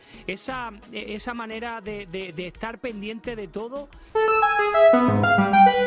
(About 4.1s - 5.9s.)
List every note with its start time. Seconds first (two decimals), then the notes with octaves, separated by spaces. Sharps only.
4.15 A4
4.28 E6
4.42 G#5
4.59 G#4
4.74 E5
4.93 B3
5.08 G#2
5.23 F5
5.38 G3
5.53 G5
5.66 B4